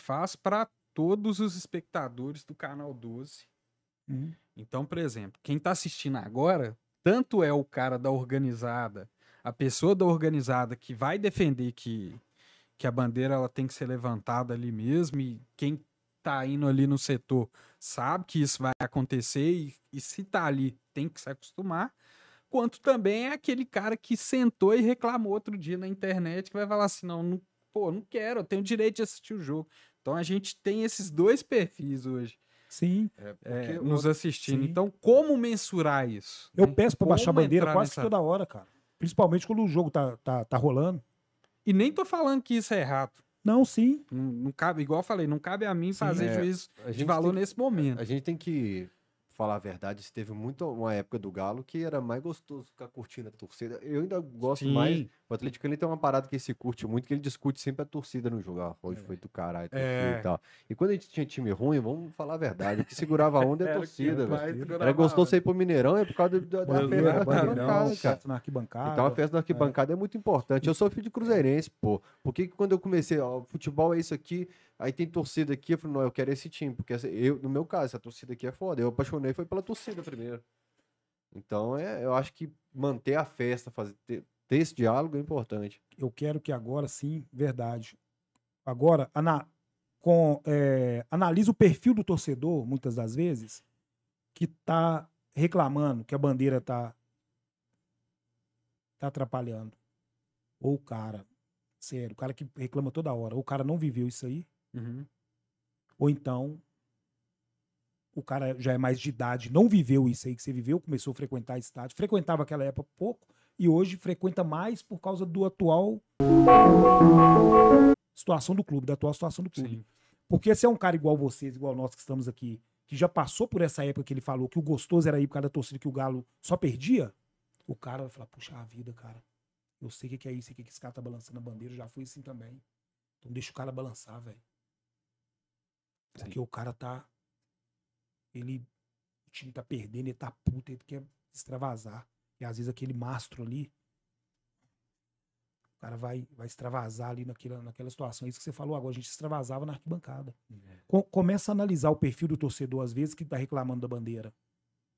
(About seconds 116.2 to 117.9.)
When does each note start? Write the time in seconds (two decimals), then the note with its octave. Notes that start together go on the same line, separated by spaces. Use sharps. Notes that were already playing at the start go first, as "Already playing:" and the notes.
Already playing: C#3
116.29 E4
116.47 B4 F#5 C#6
116.54 A3
116.64 F#3 E4
116.82 B4 F#5 C#6
117.00 E3 E4
117.18 B4 F#5 C#6
117.35 A3 E4
117.52 B4 F#5 C#6
117.69 C#4 A4